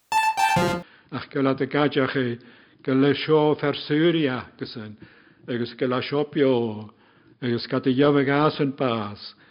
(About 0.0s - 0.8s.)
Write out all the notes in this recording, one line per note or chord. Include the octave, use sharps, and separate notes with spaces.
A5
G5 A5
F3